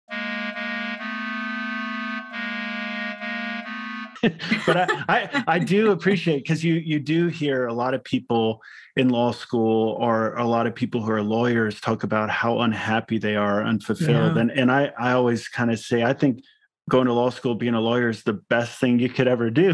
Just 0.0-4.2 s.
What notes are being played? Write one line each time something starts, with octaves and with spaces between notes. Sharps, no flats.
G#3 A#3
G#3 A#3
A3 B3
G#3 A#3
G#3 A#3
A3 B3